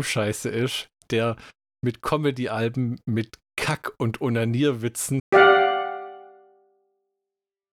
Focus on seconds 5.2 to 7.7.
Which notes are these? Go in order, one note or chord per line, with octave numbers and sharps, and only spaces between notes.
G4 D5 F5 F#5